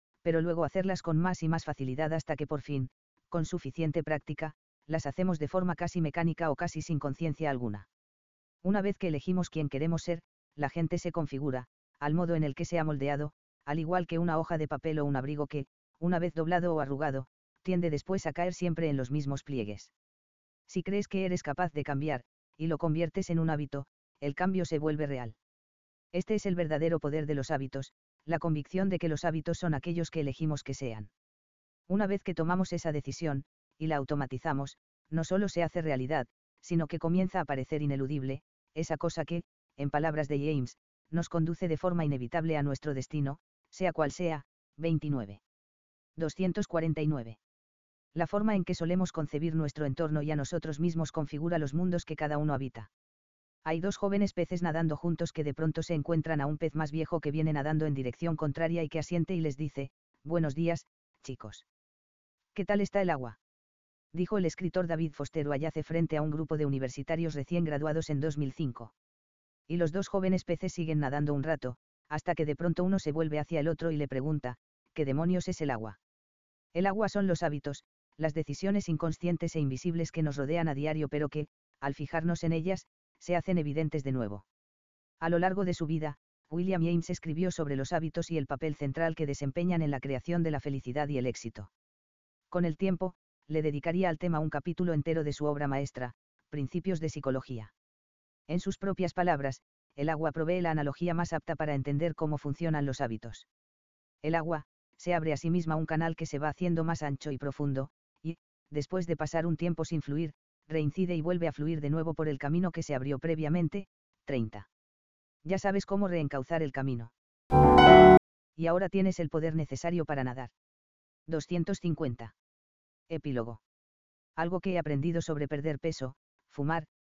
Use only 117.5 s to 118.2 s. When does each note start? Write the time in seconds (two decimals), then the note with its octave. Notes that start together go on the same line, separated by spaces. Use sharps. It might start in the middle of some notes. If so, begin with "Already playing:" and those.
Already playing: D2 F#3 B3 G5
117.63 D3
117.78 F#5
117.86 F#3 E5